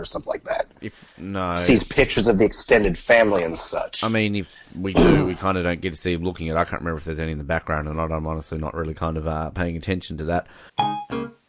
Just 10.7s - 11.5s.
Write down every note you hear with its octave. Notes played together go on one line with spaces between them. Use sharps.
C#3 G#3 D#4 G#5
C#2 C#3 A#3